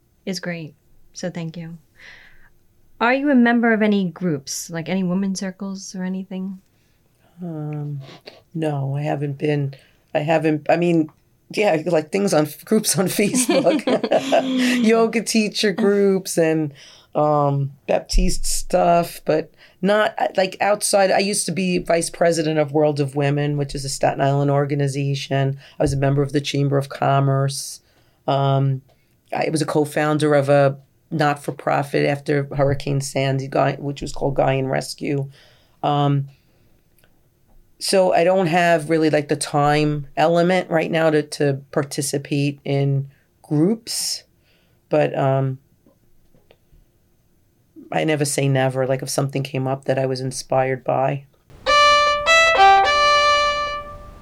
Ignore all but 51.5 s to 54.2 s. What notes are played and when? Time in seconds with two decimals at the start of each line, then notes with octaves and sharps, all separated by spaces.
51.67 D5
52.27 E5
52.57 G4
52.86 D5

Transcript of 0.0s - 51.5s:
is great. So thank you. Are you a member of any groups, like any women's circles or anything? Um, no, I haven't been. I haven't. I mean, yeah, like things on groups on Facebook, yoga teacher groups, and um, Baptiste stuff, but not like outside. I used to be vice president of World of Women, which is a Staten Island organization. I was a member of the Chamber of Commerce. Um, I was a co-founder of a not-for-profit after Hurricane Sandy, which was called Gaian Rescue. Um, so I don't have really like the time element right now to to participate in groups, but um, I never say never. Like if something came up that I was inspired by,